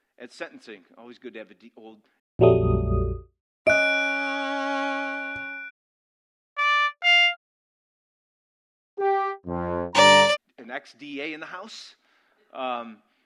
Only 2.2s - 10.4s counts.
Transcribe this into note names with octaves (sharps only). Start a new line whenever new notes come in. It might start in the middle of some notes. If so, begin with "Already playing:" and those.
A#1 F2 F#3 G3 A3 D#6
C#4 D#5 F#6 D7
D5
F5
G4
F2
G2 D3 D5 A#5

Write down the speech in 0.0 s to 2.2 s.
At sentencing, always good to have old